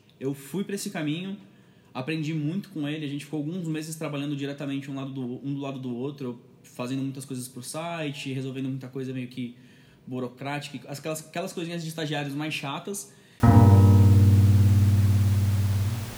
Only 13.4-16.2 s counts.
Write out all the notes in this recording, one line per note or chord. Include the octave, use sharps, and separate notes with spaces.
G2 A#2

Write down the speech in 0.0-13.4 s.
Eu fui para esse caminho, aprendi muito com ele, a gente ficou alguns meses trabalhando diretamente um, lado do, um do lado do outro, fazendo muitas coisas pro site, resolvendo muita coisa meio que burocrática, aquelas, aquelas coisinhas de estagiários mais chatas,